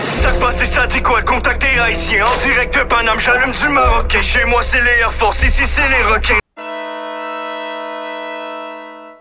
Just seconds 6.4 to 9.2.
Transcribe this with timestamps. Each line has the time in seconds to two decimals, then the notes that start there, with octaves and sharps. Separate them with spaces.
6.58 A3 D#4 B4 E5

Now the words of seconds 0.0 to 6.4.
Ça se passe et ça dit quoi? Le contact est haïtien. En direct de Paname, j'allume du Marocain. Chez moi, c'est les Air Force. Ici, c'est les requins.